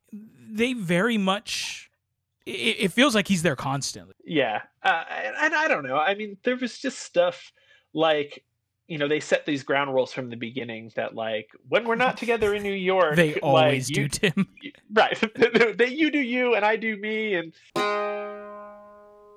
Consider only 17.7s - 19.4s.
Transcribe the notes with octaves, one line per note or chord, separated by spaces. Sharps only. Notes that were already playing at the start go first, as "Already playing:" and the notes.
G#3 G#4 D#5 G5